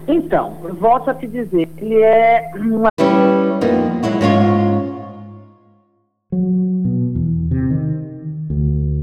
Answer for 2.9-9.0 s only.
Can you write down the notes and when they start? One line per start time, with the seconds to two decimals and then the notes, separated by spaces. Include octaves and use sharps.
2.98 G3 C#4 E4 G4 B4
3.61 F2 A#3 B3 D#4
4.03 F#3 G#3 E4 F#4
4.21 G#2 C#4 F4 C#5
6.32 F#3
6.85 B2
7.15 E2
7.51 C3
7.70 D#3
8.50 D2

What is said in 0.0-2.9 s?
Então, volto a te dizer, ele é uma